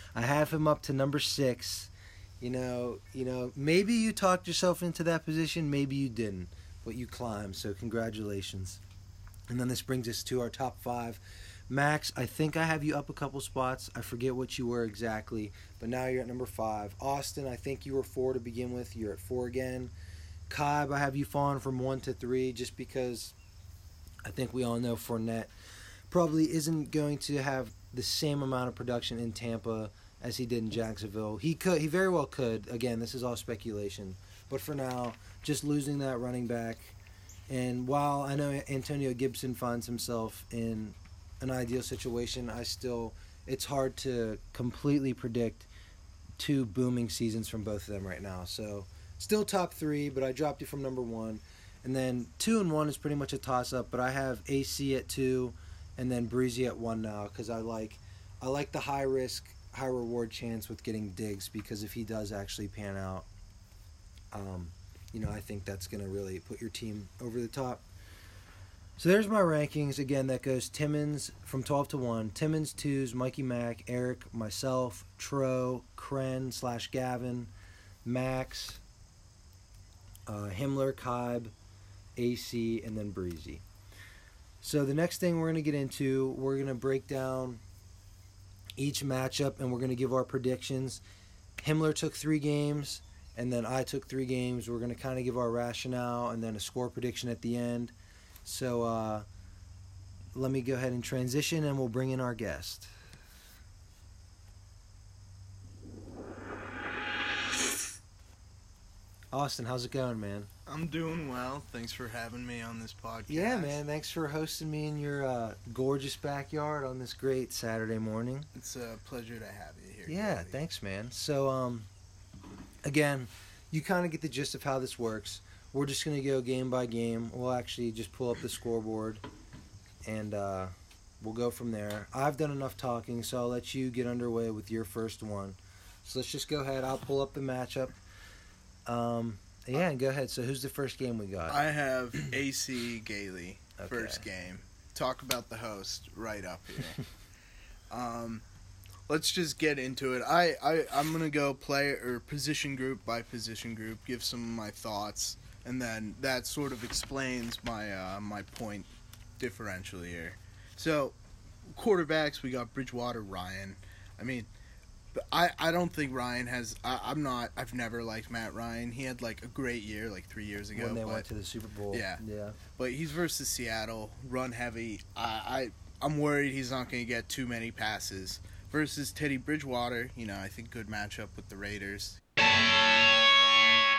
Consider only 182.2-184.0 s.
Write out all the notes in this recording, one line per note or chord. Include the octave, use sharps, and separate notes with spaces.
C#5 A5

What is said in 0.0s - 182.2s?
I have him up to number six. You know, you know, maybe you talked yourself into that position, maybe you didn't, but you climbed. So congratulations. And then this brings us to our top five. Max, I think I have you up a couple spots. I forget what you were exactly, but now you're at number five. Austin, I think you were four to begin with. You're at four again. Cobb, I have you falling from one to three just because I think we all know Fournette probably isn't going to have the same amount of production in Tampa as he did in Jacksonville. He could, he very well could. Again, this is all speculation, but for now, just losing that running back. And while I know Antonio Gibson finds himself in an ideal situation, I still it's hard to completely predict two booming seasons from both of them right now. So still top three, but I dropped you from number one. And then two and one is pretty much a toss up, but I have AC at two and then Breezy at one now because I like I like the high risk, high reward chance with getting Diggs because if he does actually pan out, um, you know, I think that's gonna really put your team over the top. So there's my rankings. Again, that goes Timmons from 12 to 1. Timmons 2s, Mikey Mack, Eric, myself, Tro, Kren slash Gavin, Max, uh, Himler, Kibe, AC, and then Breezy. So the next thing we're going to get into, we're going to break down each matchup and we're going to give our predictions. Himmler took three games, and then I took three games. We're going to kind of give our rationale and then a score prediction at the end. So uh, let me go ahead and transition and we'll bring in our guest. Austin, how's it going, man? I'm doing well. Thanks for having me on this podcast. Yeah, man. Thanks for hosting me in your uh, gorgeous backyard on this great Saturday morning. It's a pleasure to have you here. Yeah, buddy. thanks, man. So, um, again, you kind of get the gist of how this works we're just going to go game by game. We'll actually just pull up the scoreboard and uh, we'll go from there. I've done enough talking, so I'll let you get underway with your first one. So let's just go ahead. I'll pull up the matchup. Um, yeah, and go ahead. So who's the first game we got? I have AC Gailey okay. first game. Talk about the host right up here. um, let's just get into it. I, I I'm gonna go play or position group by position group. Give some of my thoughts and then that sort of explains my uh, my point differential here. So, quarterbacks we got Bridgewater, Ryan. I mean, I I don't think Ryan has. I, am not. I've never liked Matt Ryan. He had like a great year like three years ago when they but, went to the Super Bowl. Yeah, yeah. But he's versus Seattle, run heavy. I, I I'm worried he's not going to get too many passes versus Teddy Bridgewater. You know, I think good matchup with the Raiders.